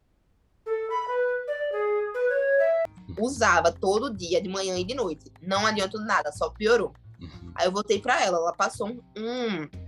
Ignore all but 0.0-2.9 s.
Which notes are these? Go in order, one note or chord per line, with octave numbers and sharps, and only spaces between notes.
A4
B5
B4
D5
G#4
B4
C#5
E5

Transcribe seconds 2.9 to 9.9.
Uhum. Usava todo dia, de manhã e de noite. Não adiantou nada, só piorou. Uhum. Aí eu voltei pra ela. Ela passou um,